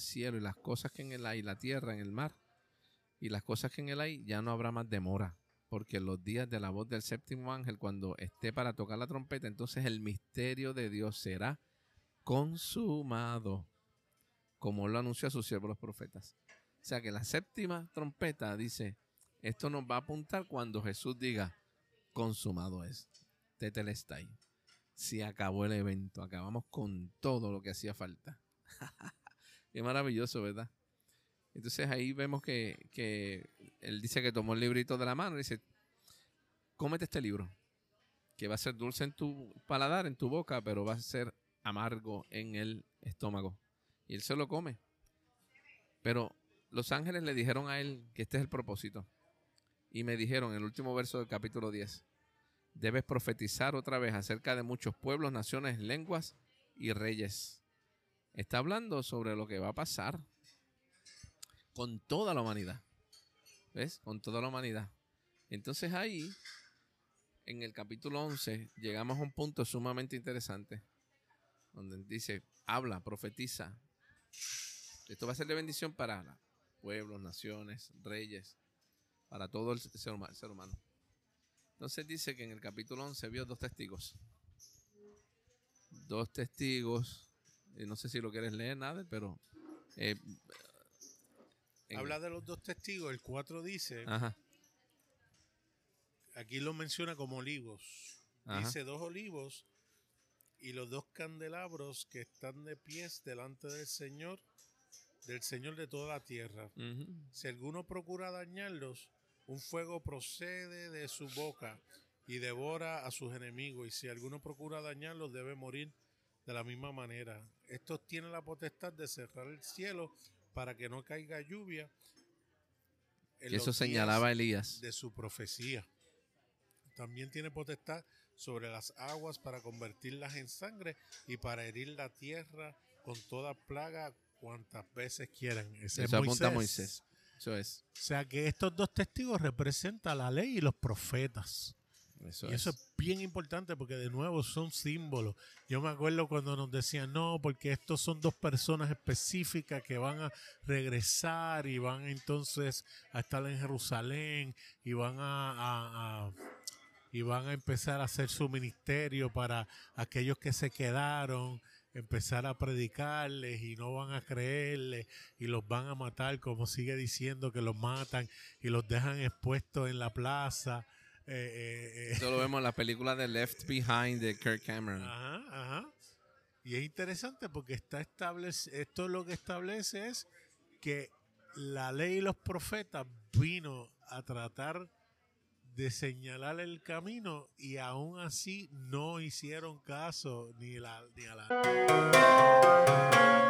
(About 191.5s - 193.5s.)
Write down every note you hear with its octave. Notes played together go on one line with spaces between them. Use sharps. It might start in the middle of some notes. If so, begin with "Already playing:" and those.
Already playing: B3 B4
F#3
D#3
A3 C4 C5
C#3
F3
C#3
A#3 C#4 C#5